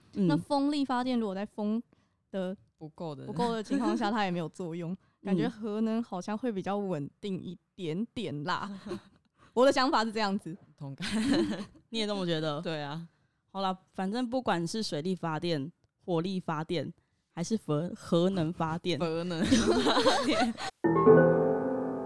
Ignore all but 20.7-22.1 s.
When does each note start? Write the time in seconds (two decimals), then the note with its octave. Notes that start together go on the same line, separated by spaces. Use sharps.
20.84 E1 E4
20.96 G4
21.06 E2 C3 E3 B3 A4
21.17 C5